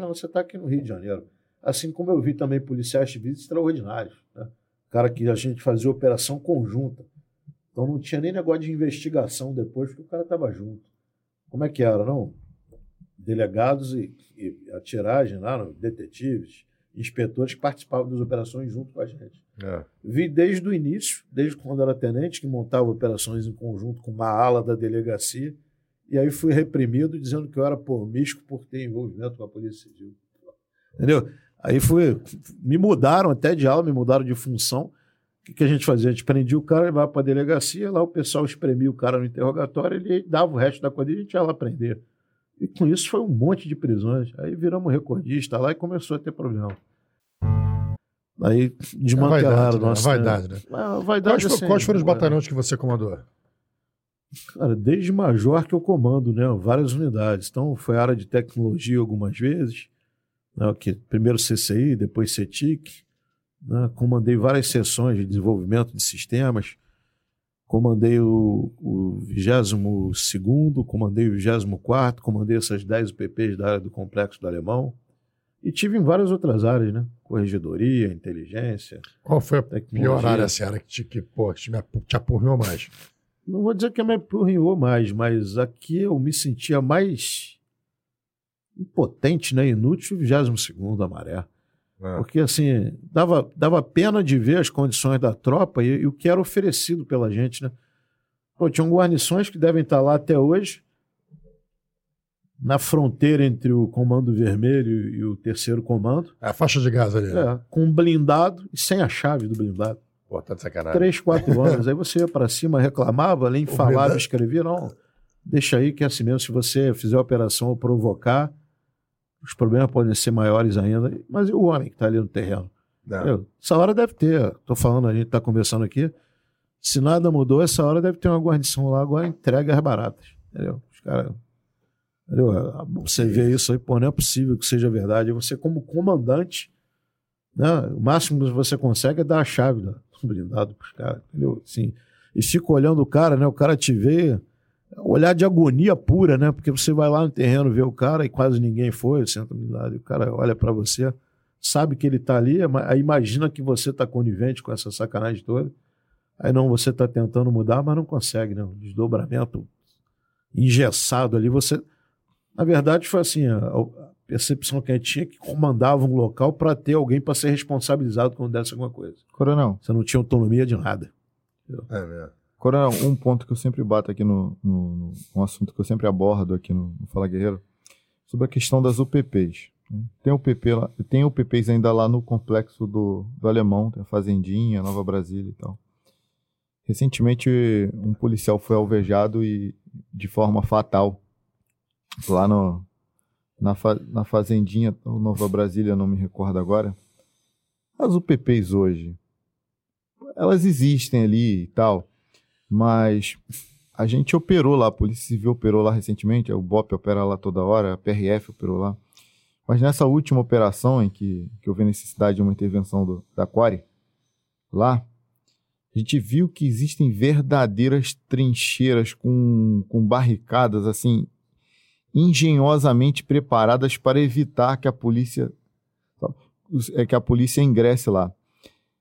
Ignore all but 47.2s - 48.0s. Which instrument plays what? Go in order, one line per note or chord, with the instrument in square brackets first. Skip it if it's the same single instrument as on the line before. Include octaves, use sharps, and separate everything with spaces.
[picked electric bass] G1 [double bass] A2